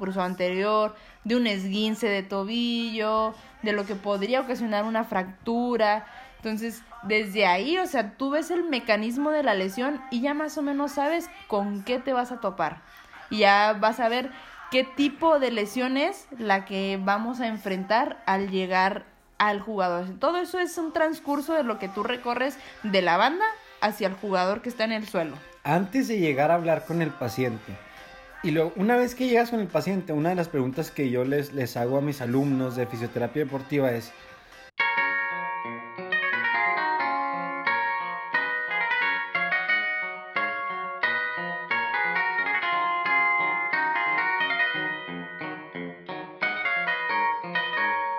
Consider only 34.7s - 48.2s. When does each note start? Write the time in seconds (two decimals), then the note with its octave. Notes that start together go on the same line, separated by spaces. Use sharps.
34.80 A#4 C#5
34.97 F#2 A#4 C#5
35.31 F3
35.65 A#2
35.98 F#3
36.12 D#5
36.22 C#5
36.32 A#2 B4
36.44 A#4
36.54 F4 G#4
36.66 F#3
36.77 D#4 F#4
36.99 A#2 C#4 F4
37.33 F3
37.66 A#2 A#4 C#5
38.00 F3
38.33 F#2 B4 D#5
38.68 F3 G#4
38.81 A#4
38.91 B4
39.01 F#2 A#4 C#5
39.35 F3 C#5 F5
39.52 D#5 F#5
39.69 G#2 D#5 F#5
40.02 F#3
40.36 G#2 C#5 F5
40.70 F#3
41.03 A#2 B4 D#5
41.37 F3
41.70 A#2 A#4 C#5
41.94 G#4 B4
42.05 F3
42.15 F#4 A#4
42.38 F#2 A#4
42.46 G#4
42.54 F#4
42.62 F4 G#4
42.72 D#3 F#3
43.06 F#2 F4 G#4
43.39 D#3 F#3
43.73 F#2 D#4 F#4
43.95 F4 G#4
44.06 D#3 F#3
44.18 F#4 A#4
44.40 F#2 D#5
44.50 F5
44.59 B4 D#5
44.74 D#3 F#3
45.08 F2
45.41 D#3 F#3
45.75 F2
46.09 D#3 F#3
46.42 G#2 D#5 F#5
46.57 F#5
46.65 C#5 F5
46.76 F3
46.87 B4 D#5
47.09 G#2 A#4 C#5
47.44 F3
47.55 B4 D#5
47.73 D#5
47.77 G#2 A#4 C#5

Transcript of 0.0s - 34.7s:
cruzado anterior, de un esguince de tobillo, de lo que podría ocasionar una fractura. Entonces, desde ahí, o sea, tú ves el mecanismo de la lesión y ya más o menos sabes con qué te vas a topar. Y ya vas a ver qué tipo de lesión es la que vamos a enfrentar al llegar al jugador. Todo eso es un transcurso de lo que tú recorres de la banda hacia el jugador que está en el suelo. Antes de llegar a hablar con el paciente, y luego, una vez que llegas con el paciente, una de las preguntas que yo les, les hago a mis alumnos de fisioterapia deportiva es,